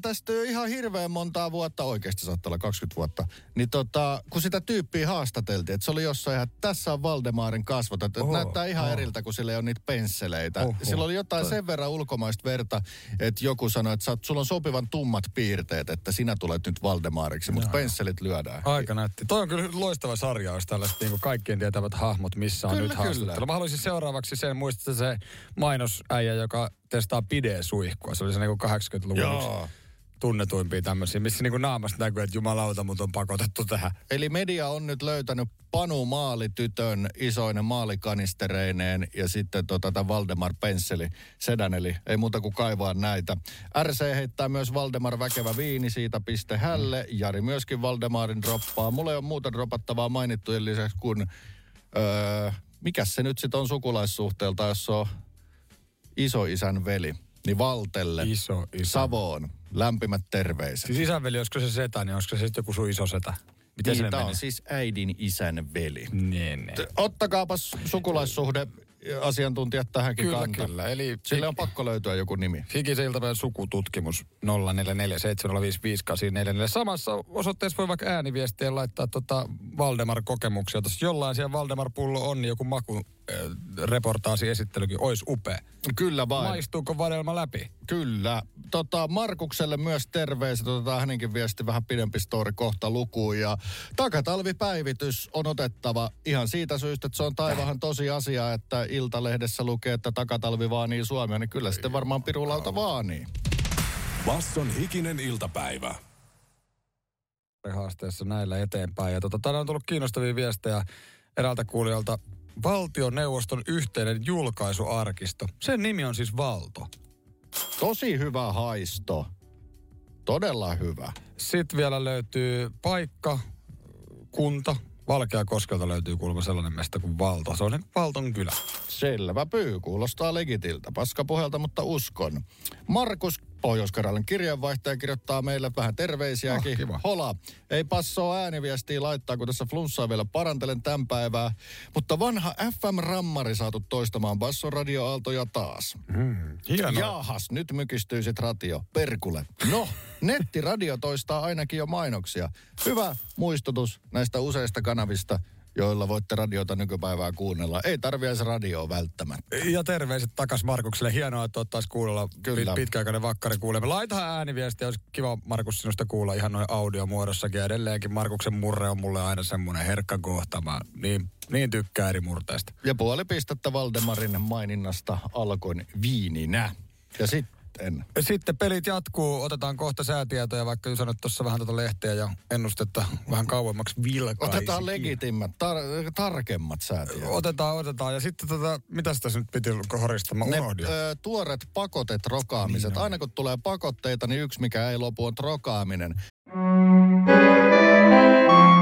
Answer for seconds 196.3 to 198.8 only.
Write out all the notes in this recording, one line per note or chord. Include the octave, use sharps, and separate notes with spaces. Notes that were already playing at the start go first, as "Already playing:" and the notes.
F#3
G3 C#4 G#4 B4
G#3 E4 D5
C4
F3 C#6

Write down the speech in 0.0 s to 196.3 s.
Tästä on ihan hirveän montaa vuotta, oikeasti saattaa olla 20 vuotta. Niin tota, kun sitä tyyppiä haastateltiin, että se oli jossain, että tässä on Valdemaarin kasvot. Että Oho, näyttää ihan oho. eriltä, kun sillä ei ole niitä pensseleitä. Oho. Sillä oli jotain sen verran ulkomaista verta, että joku sanoi, että oot, sulla on sopivan tummat piirteet, että sinä tulet nyt Valdemaariksi, mutta pensselit lyödään. Aika nätti. Toi on kyllä loistava sarja, jos tällaiset niin kaikkien tietävät hahmot, missä on Kyllä, nyt haastattelu. Mä haluaisin seuraavaksi sen, muistaa se mainosäijä, joka testaa pide-suihkua. Se oli se niin 80-luvun Joo. yksi tunnetuimpia tämmöisiä, missä niin naamasta näkyy, että jumalauta, mut on pakotettu tähän. Eli media on nyt löytänyt Panu Maalitytön isoinen maalikanistereineen ja sitten tota, tämä Valdemar Pensseli sedan, eli ei muuta kuin kaivaa näitä. RC heittää myös Valdemar väkevä viini, siitä piste hälle. Jari myöskin Valdemarin droppaa. Mulla ei ole muuta dropattavaa mainittujen lisäksi kuin, öö, mikä se nyt sitten on sukulaissuhteelta, jos se on isoisän veli. Niin Valtelle, Iso, iso. Savoon, lämpimät terveiset. Siis isänveli, olisiko se setä, niin olisiko se sitten joku sun iso setä? Miten niin, menee? on siis äidin isän veli. Niin, niin. Ottakaapas sukulaissuhde asiantuntijat tähänkin Kyllä, kantaa. kyllä. Eli Sille on pakko löytyä joku nimi. Hikisen iltapäivän sukututkimus 0447055844. Samassa osoitteessa voi vaikka ääniviestien laittaa tota Valdemar-kokemuksia. Jos jollain siellä Valdemar-pullo on, niin joku maku reportaasi esittelykin olisi upea. Kyllä vain. Maistuuko vadelma läpi? Kyllä. Tota, Markukselle myös terveiset. Otetaan hänenkin viesti vähän pidempi story kohta lukuun. Ja takatalvipäivitys on otettava ihan siitä syystä, että se on taivahan tosi asia, että Iltalehdessä lukee, että takatalvi vaanii Suomea, niin kyllä sitten varmaan pirulauta vaanii. Basson hikinen iltapäivä. haasteessa näillä eteenpäin. Ja tota, täällä on tullut kiinnostavia viestejä eräältä kuulijalta. Valtioneuvoston yhteinen julkaisuarkisto. Sen nimi on siis Valto. Tosi hyvä haisto. Todella hyvä. Sitten vielä löytyy paikka, kunta. Valkeakoskelta löytyy kuulemma sellainen mesta kuin Valto. Se on se Valton kylä. Selvä pyy, kuulostaa legitiltä. Paskapuhelta, mutta uskon. Markus Pohjois-Karjalan kirjeenvaihtaja kirjoittaa meille vähän terveisiäkin. Oh, kiva. Hola, ei passoa ääniviestiä laittaa, kun tässä flunssaa vielä parantelen tämän päivää. Mutta vanha FM-rammari saatu toistamaan Basson radioaaltoja taas. Hienoa. Jaahas, nyt mykistyy sit radio. Perkule. No, nettiradio toistaa ainakin jo mainoksia. Hyvä muistutus näistä useista kanavista, joilla voitte radiota nykypäivää kuunnella. Ei tarvi edes radioa välttämättä. Ja terveiset takas Markukselle. Hienoa, että ottaisi kuulolla Kyllä. pit- pitkäaikainen vakkari kuulemme. Laitahan ääniviestiä, olisi kiva Markus sinusta kuulla ihan noin audiomuodossakin. Ja edelleenkin Markuksen murre on mulle aina semmoinen herkkä kohta. Mä niin, niin tykkää eri murteista. Ja puoli pistettä Valdemarin maininnasta alkoin viininä. Ja sitten Sitten pelit jatkuu, otetaan kohta säätietoja, vaikka sanoit tuossa vähän tuota lehteä ja ennustetta vähän kauemmaksi vilkaisi. otetaan legitimmät, tar- tarkemmat säätiöt. Otetaan, otetaan. Ja sitten tota, mitä tässä nyt piti horista? Mä Ne ö, tuoret pakotet, rokaamiset. Niin Aina kun tulee pakotteita, niin yksi mikä ei lopu on trokaaminen.